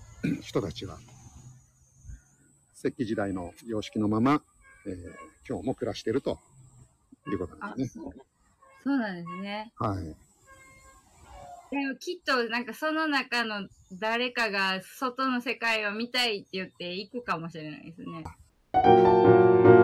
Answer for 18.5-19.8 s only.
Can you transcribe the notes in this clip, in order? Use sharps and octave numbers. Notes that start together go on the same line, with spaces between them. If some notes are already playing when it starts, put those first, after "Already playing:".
F#5
A#2 F#3 A#3 G5
A5
A#2 F#3 A#3
A#2 F#3 A#3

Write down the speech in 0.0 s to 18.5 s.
人たちは、石器時代の様式のまま、えー今日も暮らしているということなんあですね。そうそうなんですね。はい。でもきっとなんかその中の誰かが外の世界を見たいって言って行くかもしれないですね。